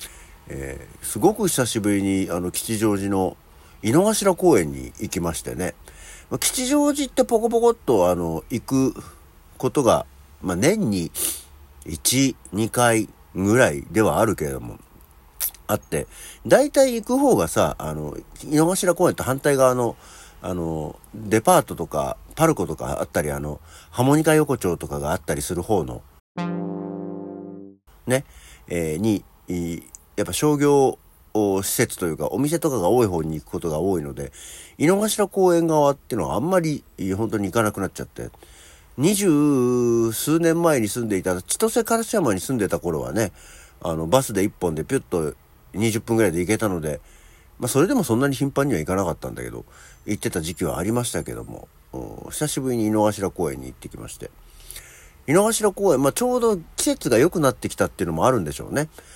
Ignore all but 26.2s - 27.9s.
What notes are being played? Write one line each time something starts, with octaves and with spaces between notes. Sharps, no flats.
G2 F3